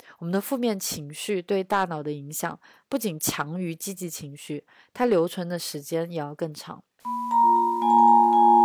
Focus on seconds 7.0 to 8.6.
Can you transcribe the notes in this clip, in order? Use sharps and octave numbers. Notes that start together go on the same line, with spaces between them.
A#3 B5
A#5
F4
A#5
A#3 G#5
A#5
G#5
A#5
G#5
F4 A#5
G#5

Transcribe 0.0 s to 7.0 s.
我们的负面情绪对大脑的影响不仅强于积极情绪，它留存的时间也要更长。